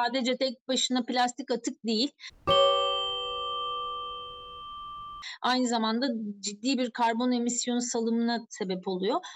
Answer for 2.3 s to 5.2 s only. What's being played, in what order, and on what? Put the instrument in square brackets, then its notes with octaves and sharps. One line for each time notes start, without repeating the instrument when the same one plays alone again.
[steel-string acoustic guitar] G4 B4 C#5 [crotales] D6 G7